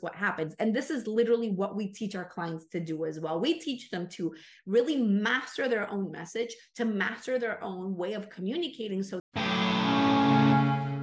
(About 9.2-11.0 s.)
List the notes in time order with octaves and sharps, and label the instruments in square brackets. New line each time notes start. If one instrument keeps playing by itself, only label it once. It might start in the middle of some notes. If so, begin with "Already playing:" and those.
[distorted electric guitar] A2 G4 [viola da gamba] F#3
[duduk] C#4
[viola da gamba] C#3 A3